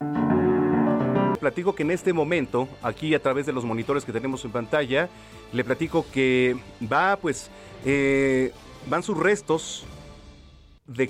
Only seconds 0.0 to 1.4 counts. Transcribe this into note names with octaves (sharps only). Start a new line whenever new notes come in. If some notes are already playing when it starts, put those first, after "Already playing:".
D3
F#1
F#2
F#3
D3
F#1
D4
C3
G3